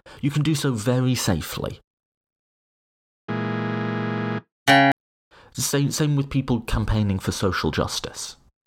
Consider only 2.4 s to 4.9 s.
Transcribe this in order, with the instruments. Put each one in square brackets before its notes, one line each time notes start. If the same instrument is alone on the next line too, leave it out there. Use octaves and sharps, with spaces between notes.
[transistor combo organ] A#2 E3 G#3
[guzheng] C#3 G5